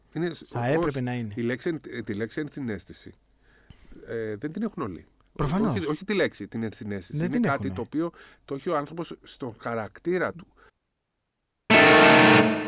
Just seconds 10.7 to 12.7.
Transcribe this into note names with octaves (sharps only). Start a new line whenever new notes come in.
D#3 A3